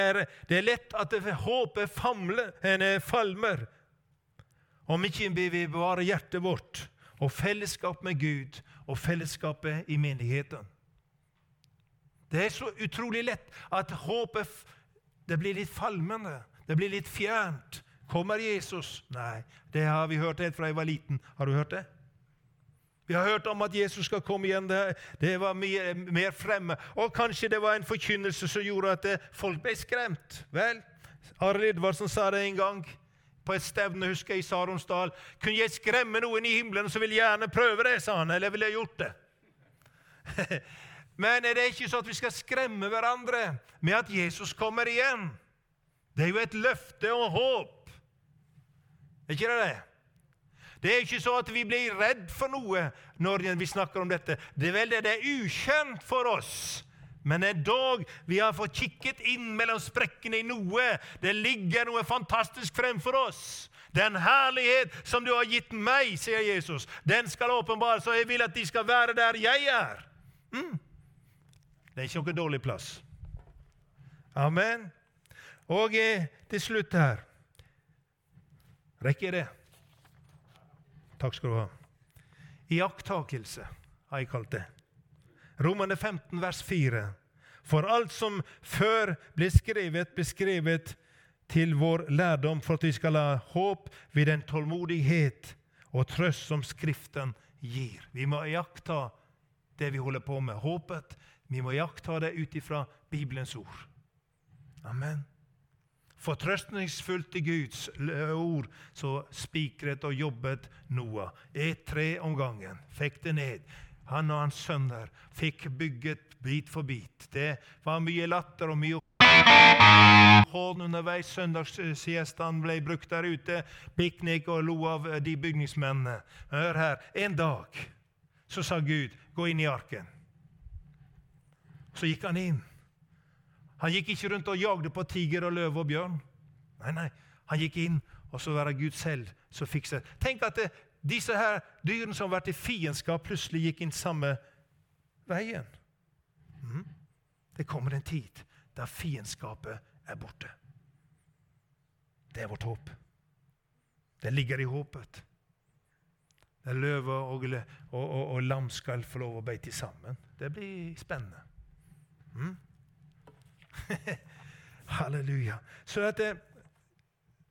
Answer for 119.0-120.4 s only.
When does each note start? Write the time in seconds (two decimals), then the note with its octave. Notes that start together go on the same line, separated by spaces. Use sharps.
119.21 B3 E4
119.46 A#3 D4
119.80 G#2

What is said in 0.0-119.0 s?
er, det er lett at håpet famler, falmer om ikke vi vil bevare hjertet vårt og fellesskap med Gud og fellesskapet i menigheten. Det er så utrolig lett at håpet det blir litt falmende, det blir litt fjernt. Kommer Jesus? Nei, det har vi hørt helt fra jeg var liten. Har du hørt det? Vi har hørt om at Jesus skal komme igjen. Det, det var mer, mer, fremme. Og kanskje det var en forkynnelse som gjorde at det, folk ble skremt. Vel, Arild Edvardsen sa det en gang på et stevne husker jeg, i Saronsdal. Kunne jeg skremme noen i himmelen, så ville jeg gjerne prøve det, sa han. Eller ville jeg gjort det? Men er det ikke sånn at vi skal skremme hverandre med at Jesus kommer igjen? Det er jo et løfte og håp. Er ikke det det? Det er ikke så at vi blir redd for noe når vi snakker om dette. Det er vel det det er ukjent for oss. Men endog vi har fått kikket inn mellom sprekkene i noe. Det ligger noe fantastisk fremfor oss. Den herlighet som du har gitt meg, sier Jesus, den skal åpenbares, og jeg vil at de skal være der jeg er. Mm. Det er ikke noen dårlig plass. Amen. Og eh, til slutt her Rekker jeg det? Takk skal du ha. Iakttakelse har jeg kalt det. Romane 15, vers 4. For alt som før ble skrevet, beskrevet til vår lærdom, for at vi skal ha håp ved den tålmodighet og trøst som Skriften gir. Vi må iaktta det vi holder på med, håpet. Vi må iaktta det ut ifra Bibelens ord. Amen. Fortrøstningsfullt i Guds ord så spikret og jobbet Noah. Et tre om gangen. Fikk det ned. Han og hans sønner fikk bygget bit for bit. Det var mye latter og mye